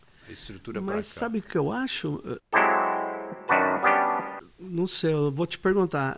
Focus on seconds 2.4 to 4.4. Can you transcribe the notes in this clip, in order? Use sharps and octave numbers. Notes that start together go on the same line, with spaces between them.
F#3 G#3 C4 E4 G4 A4
F#2 D#3 D4 F#4 B4 A5
G3 B3 C#4 D4 G4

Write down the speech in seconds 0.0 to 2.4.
a estrutura para. Mas sabe o que eu acho?